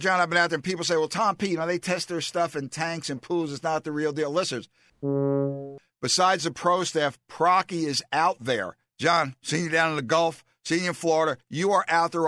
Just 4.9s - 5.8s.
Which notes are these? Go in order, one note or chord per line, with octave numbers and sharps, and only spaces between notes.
C#3